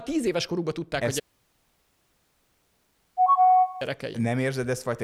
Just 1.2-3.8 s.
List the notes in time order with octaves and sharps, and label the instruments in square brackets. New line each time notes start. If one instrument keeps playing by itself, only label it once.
[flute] F#5
C#6
F#5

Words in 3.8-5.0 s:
gyerekeim. Nem érzed ezt fajta